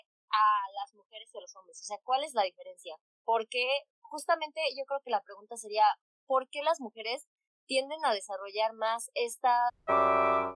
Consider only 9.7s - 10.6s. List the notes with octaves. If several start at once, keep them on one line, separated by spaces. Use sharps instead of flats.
F#2 F#3 G3 E5 D6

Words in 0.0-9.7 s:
a las mujeres y a los hombres? O sea, ¿cuál es la diferencia? Porque justamente yo creo que la pregunta sería, ¿por qué las mujeres tienden a desarrollar más esta